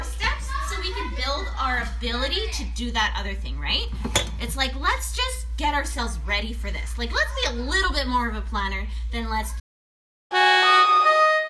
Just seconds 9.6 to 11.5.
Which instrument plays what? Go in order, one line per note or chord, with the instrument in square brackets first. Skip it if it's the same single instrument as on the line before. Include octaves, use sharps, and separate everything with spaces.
[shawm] F#4 [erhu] G#5
[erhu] D#6
[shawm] D#5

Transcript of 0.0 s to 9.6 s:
steps so we can build our ability to do that other thing, right? It's like let's just get ourselves ready for this. Like let's be a little bit more of a planner than let's